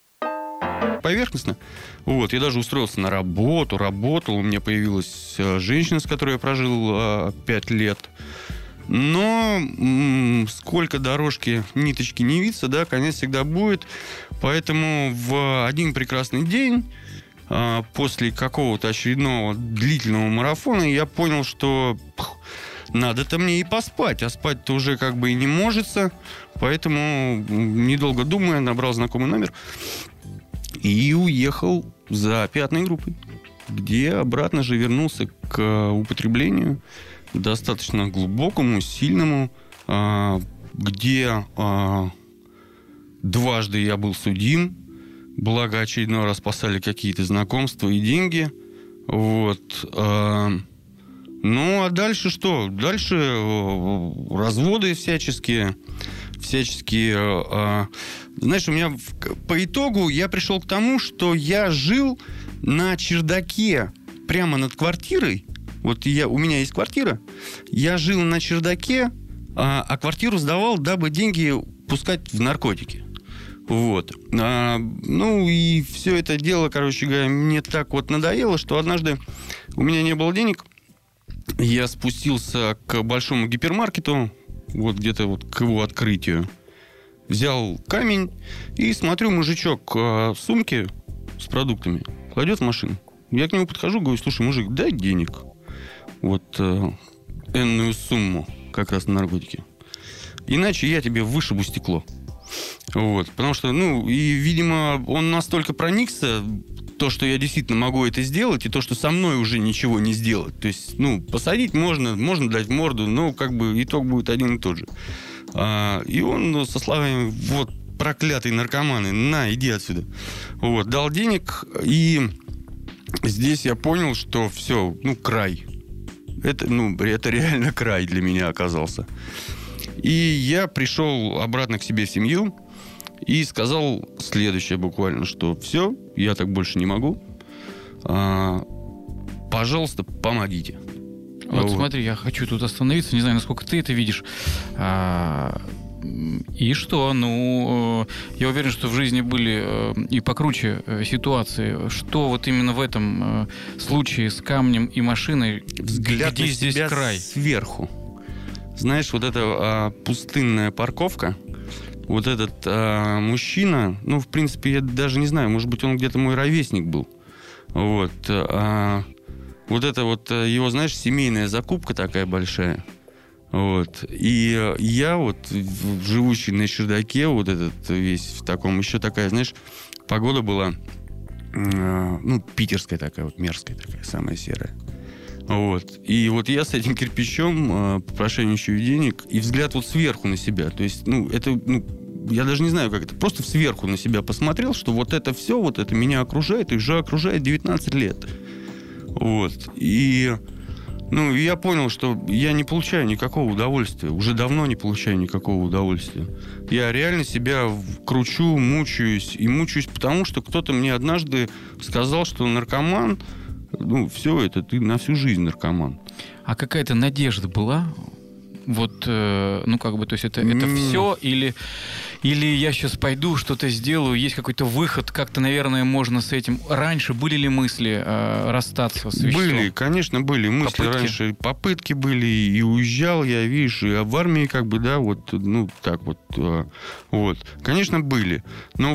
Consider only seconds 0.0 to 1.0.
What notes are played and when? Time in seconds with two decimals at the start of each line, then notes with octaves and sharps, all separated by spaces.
0.22 D#4 C5 D#5 A5
0.62 F1 F2 D#3 B3 F4
0.81 A3 B3 A#4 B4 C#5 D5 E5